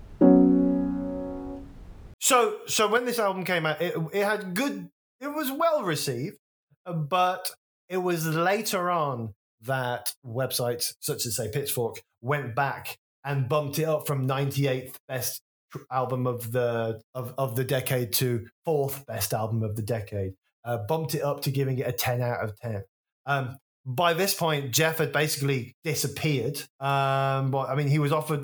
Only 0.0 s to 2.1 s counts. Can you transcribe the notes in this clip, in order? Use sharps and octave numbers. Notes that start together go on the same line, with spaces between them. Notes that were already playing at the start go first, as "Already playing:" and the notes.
F#3 B3 C#4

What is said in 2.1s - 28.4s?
so so when this album came out, it, it had good. It was well received, uh, but it was later on that websites such as say Pitchfork went back and bumped it up from 98th best album of the of, of the decade to fourth best album of the decade. Uh, bumped it up to giving it a 10 out of 10. Um, by this point, Jeff had basically disappeared. Um, but I mean, he was offered.